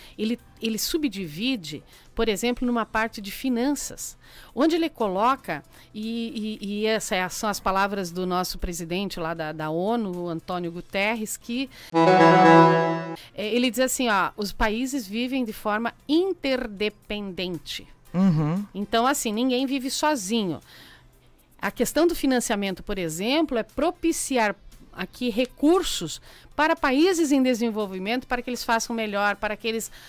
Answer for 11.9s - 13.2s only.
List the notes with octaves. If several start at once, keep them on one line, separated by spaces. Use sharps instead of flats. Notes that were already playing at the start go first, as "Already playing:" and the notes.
E3
F#3
E3
F#3
E3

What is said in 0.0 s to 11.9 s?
ele, ele subdivide, por exemplo, numa parte de finanças, onde ele coloca, e, e, e essas são as palavras do nosso presidente lá da, da ONU, Antônio Guterres, que